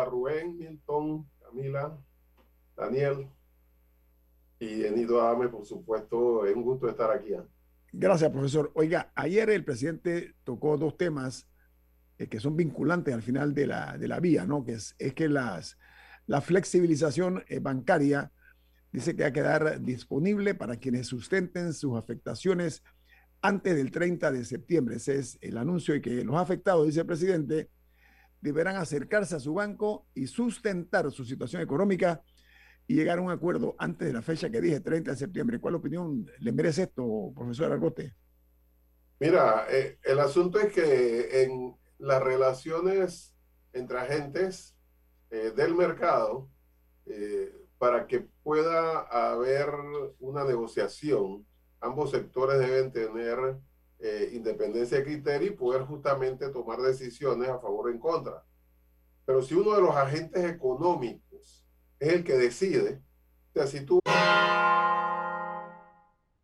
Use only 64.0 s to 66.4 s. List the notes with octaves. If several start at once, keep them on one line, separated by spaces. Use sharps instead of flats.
F3 G#3 B4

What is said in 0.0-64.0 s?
Rubén, Milton, Camila, Daniel y Enido Ame, por supuesto, es un gusto estar aquí. ¿eh? Gracias, profesor. Oiga, ayer el presidente tocó dos temas eh, que son vinculantes al final de la, de la vía, ¿no? Que es, es que las, la flexibilización eh, bancaria dice que va a quedar disponible para quienes sustenten sus afectaciones antes del 30 de septiembre. Ese es el anuncio y que los afectados, dice el presidente, deberán acercarse a su banco y sustentar su situación económica y llegar a un acuerdo antes de la fecha que dije, 30 de septiembre. ¿Cuál opinión le merece esto, profesor Argote? Mira, eh, el asunto es que en las relaciones entre agentes eh, del mercado, eh, para que pueda haber una negociación, ambos sectores deben tener eh, independencia de criterio y poder justamente tomar decisiones a favor o en contra. Pero si uno de los agentes económicos es el que decide, o sea, si tú